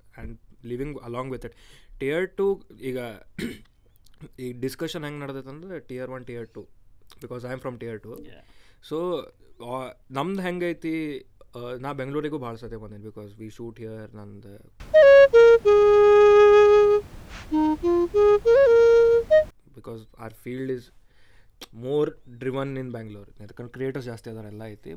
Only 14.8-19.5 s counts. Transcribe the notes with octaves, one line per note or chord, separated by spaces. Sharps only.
D#5
C#5
A#4
G#4
D#4
F4
G#4
A#4
C#5
A#4
D#5